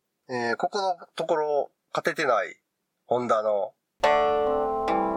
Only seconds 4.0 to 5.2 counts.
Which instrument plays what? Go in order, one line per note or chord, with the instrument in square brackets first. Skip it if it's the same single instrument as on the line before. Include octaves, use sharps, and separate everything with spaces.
[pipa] D3 D4 [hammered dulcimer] A3
[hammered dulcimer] C4
[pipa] E3 [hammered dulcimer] G3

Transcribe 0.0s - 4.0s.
えーここのところ、勝ててない、ホンダの